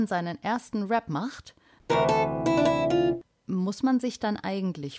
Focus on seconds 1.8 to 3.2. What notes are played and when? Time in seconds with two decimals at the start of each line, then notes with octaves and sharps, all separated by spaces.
1.90 D2 C3 E3 A#4
2.09 A4
2.46 E4
2.57 D4
2.65 E4
2.90 F4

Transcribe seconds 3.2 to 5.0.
muss man sich dann eigentlich